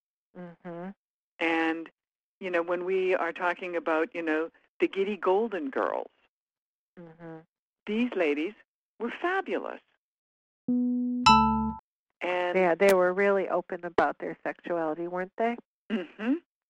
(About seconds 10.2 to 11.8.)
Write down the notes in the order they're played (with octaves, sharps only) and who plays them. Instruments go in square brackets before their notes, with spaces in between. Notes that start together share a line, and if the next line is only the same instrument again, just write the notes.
[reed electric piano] B3
[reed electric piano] C#2 A3 [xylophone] A5 B5 E6